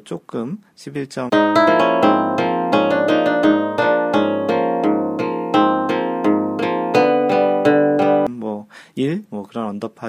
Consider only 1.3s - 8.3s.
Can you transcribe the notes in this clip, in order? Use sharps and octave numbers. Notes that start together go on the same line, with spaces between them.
G#2 D#4
E4
F3 A#3
C#4
G#2 C4
F3 A#3
G#2 C#4
D4
F3 A#3 D#4
D4
G#2 D#4
F3 A#3 D4
G#2 C#4
F3 A#3
G#2
F3 A#3
G#2 C4
F3 A#3
G#2
F3 A#3
D3 B3
G3 B3
D3
G3 B3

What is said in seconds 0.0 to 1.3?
조금 11.1,